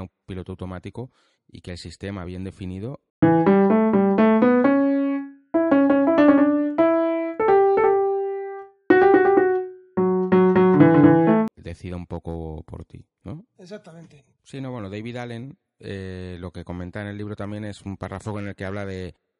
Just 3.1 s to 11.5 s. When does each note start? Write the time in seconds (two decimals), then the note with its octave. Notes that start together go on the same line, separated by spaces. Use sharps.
3.22 E3
3.46 G3
3.70 A3
3.93 G3
4.18 A3
4.42 B3
4.64 C#4
5.54 E4
5.71 C#4
5.90 C#4
6.07 E4
6.18 D4
6.28 C#4
6.38 D4
6.78 E4
7.40 A4
7.48 G4
7.77 A4
7.84 G4
8.90 F#4
9.02 G4
9.14 F#4
9.25 G4
9.37 F#4
9.97 F#3
10.32 F#3
10.56 F#3
10.74 D3
10.80 E3
10.94 D3
11.03 E3
11.27 A3